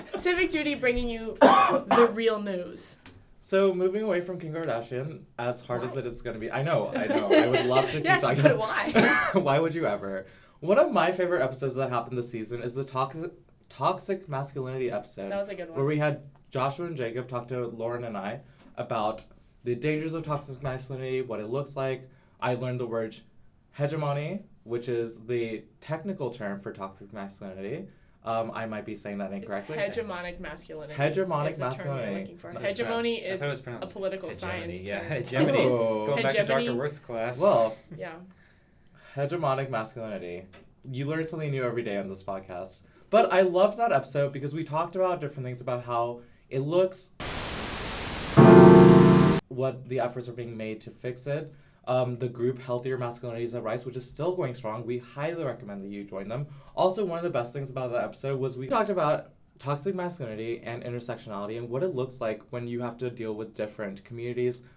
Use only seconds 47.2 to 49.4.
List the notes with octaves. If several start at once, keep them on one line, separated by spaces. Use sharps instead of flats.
F#2 C3 D#3 F3 A3 A#3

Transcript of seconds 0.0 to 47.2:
Civic Duty bringing you the real news. So moving away from Kim Kardashian, as hard as it is going to be, I know, I know, I would love to keep yes, talking. but why? why would you ever? One of my favorite episodes that happened this season is the toxic toxic masculinity episode, That was a good one. where we had Joshua and Jacob talk to Lauren and I about the dangers of toxic masculinity, what it looks like. I learned the word hegemony, which is the technical term for toxic masculinity. Um, I might be saying that incorrectly. It's incorrectly. hegemonic masculinity. Hegemonic is the term masculinity. you're looking for. That's Hegemony is thought it was a political hegemony. science Yeah, term. hegemony. Oh. Going back to Dr. Worth's class. Well, Yeah. hegemonic masculinity. You learn something new every day on this podcast. But I loved that episode because we talked about different things about how it looks,